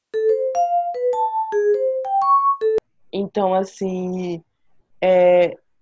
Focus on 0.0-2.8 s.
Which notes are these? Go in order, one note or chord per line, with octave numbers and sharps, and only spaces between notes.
A4
C5
F5
B4
A5
G#4
C5
G5
C#6
A4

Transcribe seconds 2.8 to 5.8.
Então, assim, é,